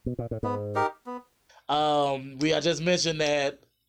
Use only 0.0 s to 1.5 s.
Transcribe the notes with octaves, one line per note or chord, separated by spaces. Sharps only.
B2
A#2
A2
G#2 B3
D#4 G4 A#4
B3